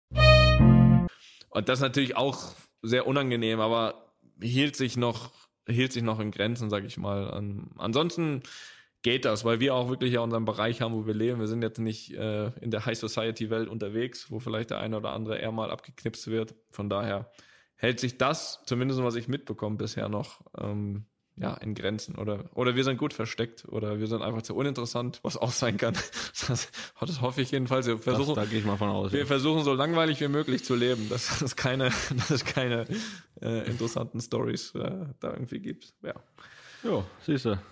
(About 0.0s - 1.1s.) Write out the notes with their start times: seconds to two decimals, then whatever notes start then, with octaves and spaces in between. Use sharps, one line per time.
0.16 B1 D#5
0.60 C3 F3 A3